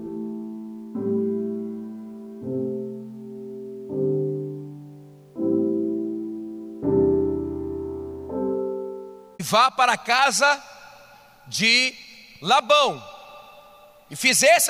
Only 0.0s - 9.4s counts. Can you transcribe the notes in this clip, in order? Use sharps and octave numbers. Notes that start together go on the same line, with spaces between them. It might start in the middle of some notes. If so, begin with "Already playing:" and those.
Already playing: E3 A3 G4
A2 G3 E4
C3 A3 C4
D3 G3 C4 G4
A2 E3 G3 C4 E4
E2 C3 E3 G3 D4
G3 C4 A4 C5